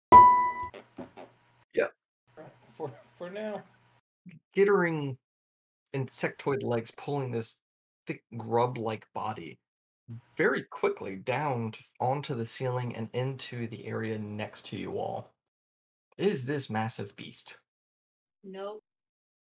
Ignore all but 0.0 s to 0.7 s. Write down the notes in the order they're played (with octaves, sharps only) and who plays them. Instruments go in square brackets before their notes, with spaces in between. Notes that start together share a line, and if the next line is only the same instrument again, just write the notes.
[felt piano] B5